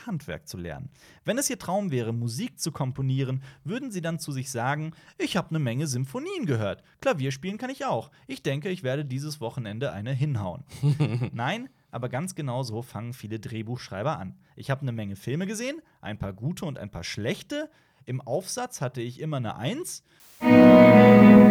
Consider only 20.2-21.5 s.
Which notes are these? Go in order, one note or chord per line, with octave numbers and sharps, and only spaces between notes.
A#2 F#3 B3 D#4
G#3 B3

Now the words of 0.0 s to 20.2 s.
Handwerk zu lernen. Wenn es ihr Traum wäre, Musik zu komponieren, würden sie dann zu sich sagen: Ich habe eine Menge Symphonien gehört. Klavier spielen kann ich auch. Ich denke, ich werde dieses Wochenende eine hinhauen. Nein, aber ganz genau so fangen viele Drehbuchschreiber an. Ich habe eine Menge Filme gesehen, ein paar gute und ein paar schlechte. Im Aufsatz hatte ich immer eine Eins.